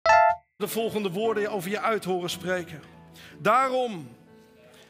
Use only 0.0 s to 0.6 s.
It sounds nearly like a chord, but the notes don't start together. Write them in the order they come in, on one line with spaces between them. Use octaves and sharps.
E5 A5 F5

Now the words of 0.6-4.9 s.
de volgende woorden over je uit horen spreken. Daarom,